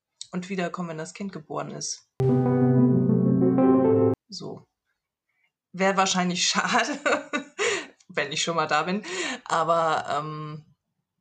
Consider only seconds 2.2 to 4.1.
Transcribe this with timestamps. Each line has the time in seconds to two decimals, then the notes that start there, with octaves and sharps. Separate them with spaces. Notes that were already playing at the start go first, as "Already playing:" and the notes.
Already playing: C3 G4
2.29 B3
2.46 B3
2.61 C3
2.78 A3
2.93 F#3
3.09 A3
3.26 C4
3.41 C4 F#4
3.58 C4
3.63 G4
3.74 C4
3.84 A4
3.90 A2